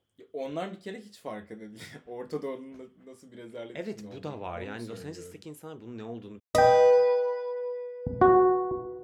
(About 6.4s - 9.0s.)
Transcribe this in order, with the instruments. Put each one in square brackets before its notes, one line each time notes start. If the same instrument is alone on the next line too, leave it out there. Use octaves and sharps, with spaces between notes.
[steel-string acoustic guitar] B4 [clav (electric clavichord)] D#5 G5
[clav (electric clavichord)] F#4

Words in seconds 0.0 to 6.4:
Onlar bir kere hiç farkında değil. Orta Doğu'nun na- nasıl bir rezalet Evet bu da var. Yani Los. Angeles'taki insanlar bunun ne olduğunu